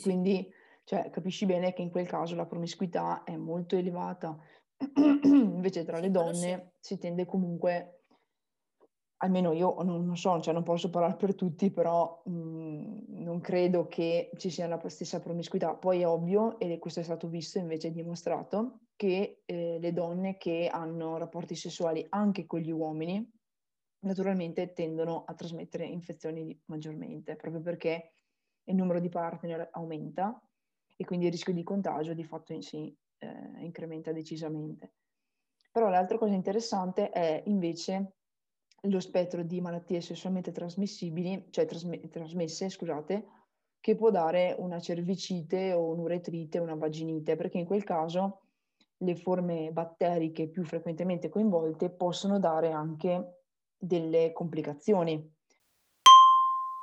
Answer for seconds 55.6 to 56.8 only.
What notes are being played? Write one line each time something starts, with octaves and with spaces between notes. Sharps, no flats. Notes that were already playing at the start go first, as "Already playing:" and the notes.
C6